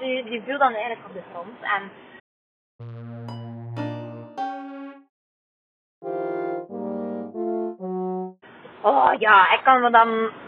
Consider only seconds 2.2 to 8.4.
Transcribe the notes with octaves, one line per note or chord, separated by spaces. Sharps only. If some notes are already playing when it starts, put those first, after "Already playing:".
A#2
B5
A#3 D4 D#4
C#4 G4
D#3 F3 E4 F4 G4 C5
G#2 G3 A#3
A3 F4
F#3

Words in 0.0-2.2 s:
die, die viel dan eigenlijk op de grond. En